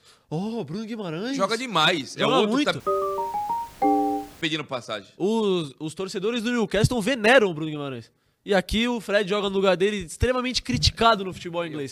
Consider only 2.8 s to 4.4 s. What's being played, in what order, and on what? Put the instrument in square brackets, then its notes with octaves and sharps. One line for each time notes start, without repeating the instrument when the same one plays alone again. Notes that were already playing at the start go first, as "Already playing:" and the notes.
[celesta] G4 D5 D#6
D6
A#5
G#5
A#5
D4 G#4 C5 G5